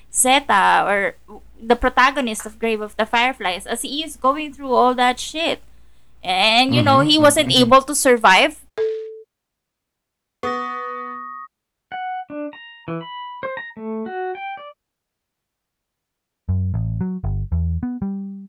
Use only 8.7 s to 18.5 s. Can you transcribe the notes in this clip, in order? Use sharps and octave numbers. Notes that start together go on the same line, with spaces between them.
A4
B3 C#6 D#6 A#6
F#5
D4
A#5
E3
B5
C5
A#5
A3
F#4
G5
D5
F#2
A1
F#3
G1
E2
B3
G3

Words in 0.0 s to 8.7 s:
Seita or the protagonist of Grave of the Fireflies as he is going through all that shit. And you know, he wasn't able to survive.